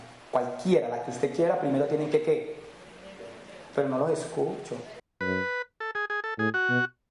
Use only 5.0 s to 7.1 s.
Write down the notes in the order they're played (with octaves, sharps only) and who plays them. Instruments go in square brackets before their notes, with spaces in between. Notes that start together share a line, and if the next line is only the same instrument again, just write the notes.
[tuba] F#2 [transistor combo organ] B4
[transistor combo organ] A4
G#4
G#4
A4
[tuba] A2 [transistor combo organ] G#4
[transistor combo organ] F#4
[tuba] B2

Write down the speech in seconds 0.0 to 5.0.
cualquiera, la que usted quiera, primero tienen que qué? Pero no los escucho.